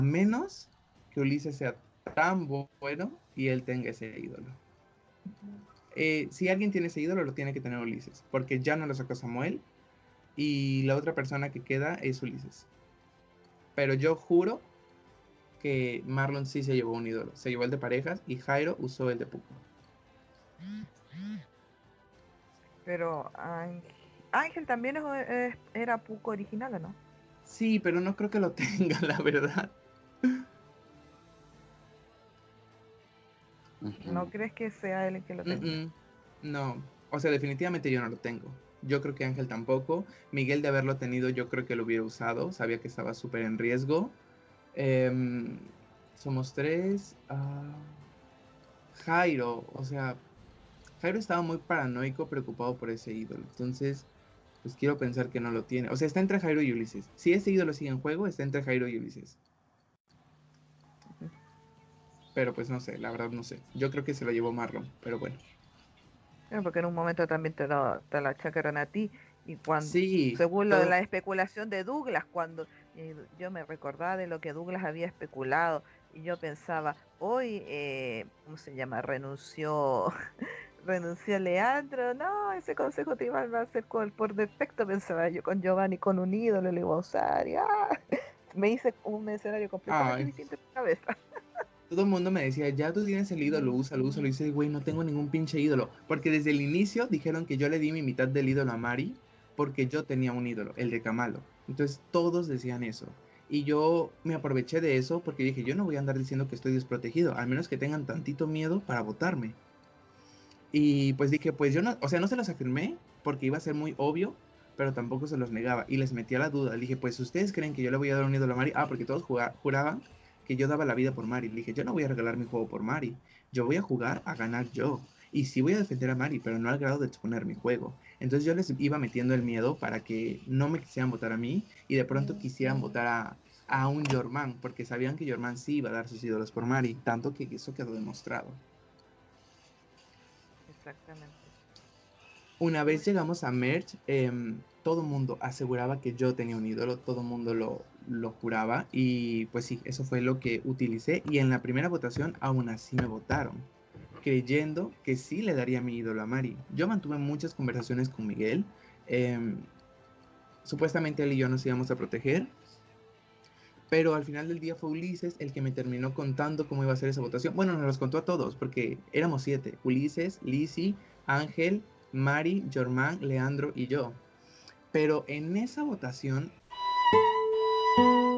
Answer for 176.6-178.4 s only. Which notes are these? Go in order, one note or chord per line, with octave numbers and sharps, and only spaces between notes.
B5
A4
B5
B3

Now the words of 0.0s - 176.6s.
menos que Ulises sea tan bueno y él tenga ese ídolo. Eh, si alguien tiene ese ídolo, lo tiene que tener Ulises, porque ya no lo sacó Samuel y la otra persona que queda es Ulises. Pero yo juro que Marlon sí se llevó un ídolo. Se llevó el de parejas y Jairo usó el de Puco. Pero Ángel también era Puco original, ¿o no? Sí, pero no creo que lo tenga, la verdad. ¿No crees que sea él el que lo tenga? No, o sea, definitivamente yo no lo tengo. Yo creo que Ángel tampoco. Miguel de haberlo tenido, yo creo que lo hubiera usado. Sabía que estaba súper en riesgo. Em, somos tres. Ah, Jairo, o sea, Jairo estaba muy paranoico, preocupado por ese ídolo. Entonces, pues quiero pensar que no lo tiene. O sea, está entre Jairo y Ulises. Si ese ídolo sigue en juego, está entre Jairo y Ulises. Pero pues no sé, la verdad no sé. Yo creo que se lo llevó Marlon, pero bueno. porque en un momento también te, lo, te la achacaron a ti. Y cuando, sí, según lo de la especulación de Douglas, cuando eh, yo me recordaba de lo que Douglas había especulado, y yo pensaba, hoy, eh, ¿cómo se llama? Renunció renunció Leandro, no, ese consejo tribal va a ser por defecto, pensaba yo, con Giovanni, con un ídolo le iba a usar, y, ah, me hice un escenario completamente distinto en mi cabeza. Todo el mundo me decía, ya tú tienes el ídolo, úsalo, úsalo. Y dice, güey, no tengo ningún pinche ídolo. Porque desde el inicio dijeron que yo le di mi mitad del ídolo a Mari porque yo tenía un ídolo, el de Kamalo. Entonces todos decían eso. Y yo me aproveché de eso porque dije, yo no voy a andar diciendo que estoy desprotegido, al menos que tengan tantito miedo para votarme. Y pues dije, pues yo no, o sea, no se los afirmé porque iba a ser muy obvio, pero tampoco se los negaba y les metía la duda. Le dije, pues ustedes creen que yo le voy a dar un ídolo a Mari. Ah, porque todos juraban que yo daba la vida por Mari. Le dije, yo no voy a regalar mi juego por Mari. Yo voy a jugar a ganar yo. Y sí voy a defender a Mari, pero no al grado de exponer mi juego. Entonces yo les iba metiendo el miedo para que no me quisieran votar a mí y de pronto quisieran votar a, a un Jorman, porque sabían que Jorman sí iba a dar sus ídolos por Mari, tanto que eso quedó demostrado. Exactamente. Una vez llegamos a Merch, eh, todo el mundo aseguraba que yo tenía un ídolo, todo el mundo lo, lo juraba y pues sí, eso fue lo que utilicé y en la primera votación aún así me votaron creyendo que sí le daría mi ídolo a Mari. Yo mantuve muchas conversaciones con Miguel. Em, supuestamente él y yo nos íbamos a proteger. Pero al final del día fue Ulises el que me terminó contando cómo iba a ser esa votación. Bueno, nos los contó a todos, porque éramos siete. Ulises, Lizzie, Ángel, Mari, Jormán, Leandro y yo. Pero en esa votación